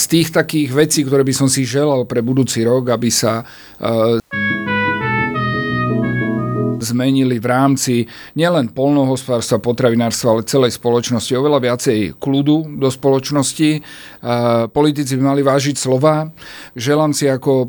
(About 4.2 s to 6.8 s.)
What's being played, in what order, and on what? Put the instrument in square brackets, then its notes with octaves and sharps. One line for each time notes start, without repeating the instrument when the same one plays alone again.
[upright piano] G#1 [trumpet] C#5
[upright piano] G#2 E3
[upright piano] G#1 [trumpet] B4
[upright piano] G#2 E3
[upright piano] E1 [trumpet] A4
[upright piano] E2 C#3
[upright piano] E1 [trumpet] D#5
[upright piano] E2 C#3
B1
B2 A3 E4
[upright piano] B1 [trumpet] C#5
[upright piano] B2 A3 E4
[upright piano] B1 [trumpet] D#5
[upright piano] B2 G#3 B3 E4